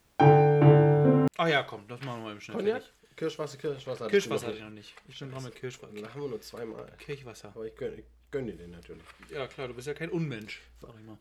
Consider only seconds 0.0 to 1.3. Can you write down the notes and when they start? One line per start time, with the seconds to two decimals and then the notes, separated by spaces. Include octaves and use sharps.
0.20 D3 G5
0.62 D3
1.05 C4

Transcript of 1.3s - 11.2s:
Ach ja, komm, das machen wir mal. Cognac? fertig. Kirschwasser, Kirschwasser. Kirschwasser hatte ich noch nicht. Ich bin dran mit Kirschwasser. Da haben wir nur zweimal. Kirchwasser. Aber ich gönne, ich gönne dir den natürlich. Ja, klar, du bist ja kein Unmensch, sag ich mal.